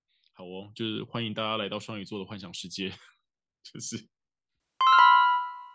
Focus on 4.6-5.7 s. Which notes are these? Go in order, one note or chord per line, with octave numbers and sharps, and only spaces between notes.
C6
E6
F6
B5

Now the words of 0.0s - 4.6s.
好哦，就是欢迎大家来到双鱼座的幻想世界。就是